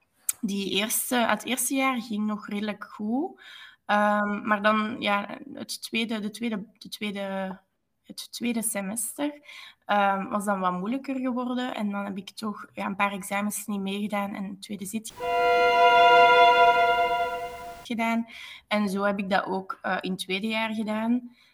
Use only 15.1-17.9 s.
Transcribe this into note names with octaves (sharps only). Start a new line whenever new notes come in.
B4 F5